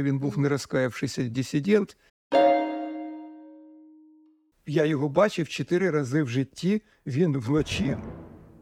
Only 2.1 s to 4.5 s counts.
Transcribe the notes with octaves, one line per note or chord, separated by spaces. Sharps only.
D#4 C#5 F5